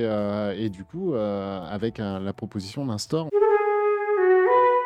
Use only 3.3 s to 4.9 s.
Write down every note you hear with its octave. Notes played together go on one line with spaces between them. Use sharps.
G#4
A4
G#4
F#4
B4